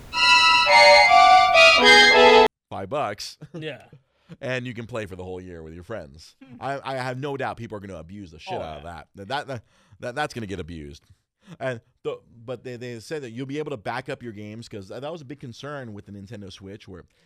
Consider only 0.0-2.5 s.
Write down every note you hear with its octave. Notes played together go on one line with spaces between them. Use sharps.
B5 E6 F6
D5 F#5 G#5 A#5 C7 C#7
F5 F#5 D6
E5 D6 D#6 F6
B3 G#4 G6 G#6 A#6 C7
B3 G#4 A4 E5 A5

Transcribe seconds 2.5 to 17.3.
five bucks Yeah. and you can play for the whole year with your friends. I, I have no doubt people are going to abuse the shit Oh, out of yeah. that. That, that, that that's going to get abused. And the, but they, they said that you'll be able to back up your games because that was a big concern with the Nintendo Switch, where